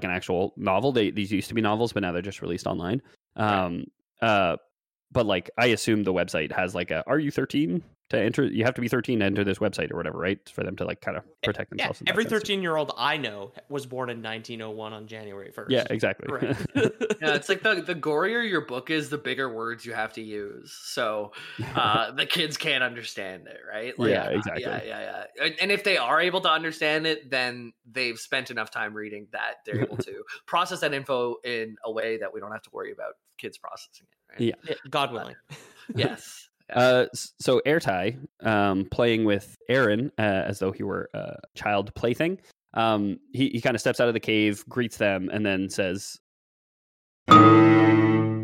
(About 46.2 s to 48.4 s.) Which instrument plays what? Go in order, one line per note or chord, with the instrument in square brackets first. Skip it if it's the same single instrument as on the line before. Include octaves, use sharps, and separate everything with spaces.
[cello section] A2 [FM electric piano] D#3 [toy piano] D#6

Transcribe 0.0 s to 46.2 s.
an actual novel. They these used to be novels, but now they're just released online. Um, uh, but like I assume the website has like a "Are you 13?" to enter. You have to be 13 to enter this website or whatever, right? For them to like kind of protect themselves. in that every 13 year old I know was born in 1901 on January 1st. Yeah, exactly. Correct. yeah, it's like the the gorier your book is, the bigger words you have to use. So uh, the kids can't understand it, right? Yeah, uh, exactly. Yeah, yeah, yeah. And, and if they are able to understand it, then they've spent enough time reading that they're able to process that info in a way that we don't have to worry about kids processing it. Yeah, God willing. Yes. Uh, so Ertai, um, playing with Aron uh, as though he were a child plaything. Um, he he kind of steps out of the cave, greets them, and then says,